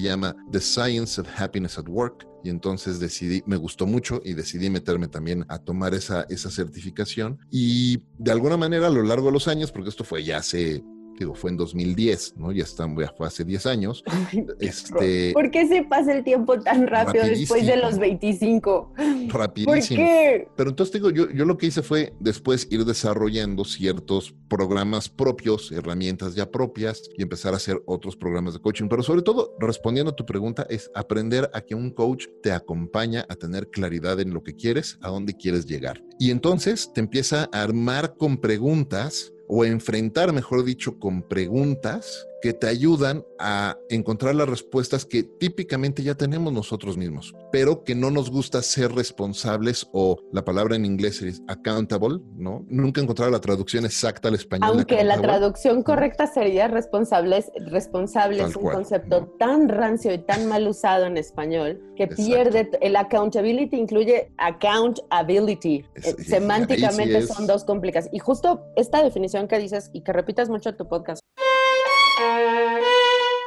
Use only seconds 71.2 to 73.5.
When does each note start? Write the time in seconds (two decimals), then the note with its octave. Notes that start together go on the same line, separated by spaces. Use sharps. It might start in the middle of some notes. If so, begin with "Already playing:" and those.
71.40 C5
71.88 C#6
72.20 A#3
72.83 B4